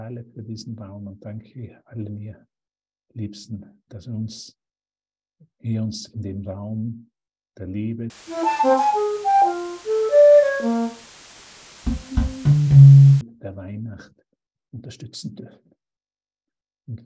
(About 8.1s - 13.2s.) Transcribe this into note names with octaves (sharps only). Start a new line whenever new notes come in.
E4
A5
C4
G#5
G#4
G5
F4
A4
D5
C#5
A#3
C4
C4
D3
C#3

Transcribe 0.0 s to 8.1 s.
alle für diesen Raum und danke allen ihr Liebsten, dass wir uns hier uns in dem Raum der Liebe,